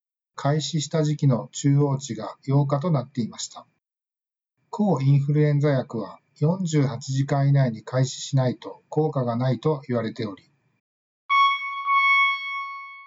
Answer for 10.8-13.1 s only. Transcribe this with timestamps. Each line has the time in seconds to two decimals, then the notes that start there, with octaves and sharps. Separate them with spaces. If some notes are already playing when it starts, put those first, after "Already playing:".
11.30 C#6
11.87 C#6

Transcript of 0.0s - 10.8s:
開始した時期の中央値が8日となっていました。抗インフルエンザ薬は48時間以内に開始しないと効果がないと言われており、